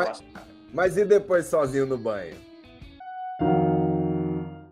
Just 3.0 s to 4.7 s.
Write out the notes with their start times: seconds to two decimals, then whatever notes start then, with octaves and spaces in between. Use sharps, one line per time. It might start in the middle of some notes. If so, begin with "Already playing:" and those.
Already playing: F#5
3.39 F2 D#3 F#3 F5